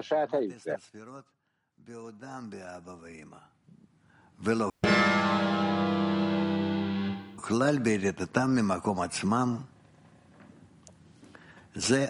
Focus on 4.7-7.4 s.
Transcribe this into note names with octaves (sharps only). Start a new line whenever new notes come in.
G2 A#2 E3 G#3